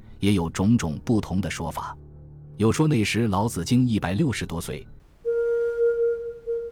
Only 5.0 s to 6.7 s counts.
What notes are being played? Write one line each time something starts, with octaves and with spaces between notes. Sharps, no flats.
A#4
A#4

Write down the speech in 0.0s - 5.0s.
也有种种不同的说法。有说那时老子经一百六十多岁，